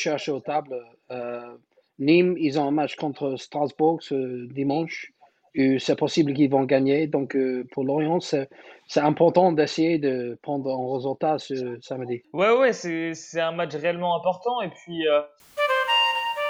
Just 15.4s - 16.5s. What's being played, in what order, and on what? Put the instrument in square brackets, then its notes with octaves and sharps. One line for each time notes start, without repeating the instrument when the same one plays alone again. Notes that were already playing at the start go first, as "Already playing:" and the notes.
[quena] D5
C5
A#5
A#5
D5